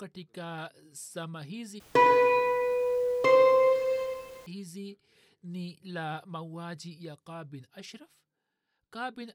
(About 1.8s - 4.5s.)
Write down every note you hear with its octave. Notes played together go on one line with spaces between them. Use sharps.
B4
C5